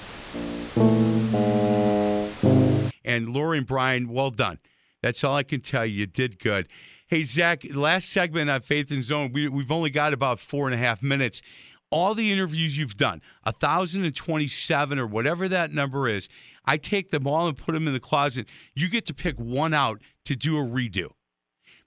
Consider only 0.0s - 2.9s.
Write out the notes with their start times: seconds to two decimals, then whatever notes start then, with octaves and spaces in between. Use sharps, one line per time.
0.34 A#1
0.77 A#2 E3 A3
1.33 G#2
2.43 G#1 G#2 C3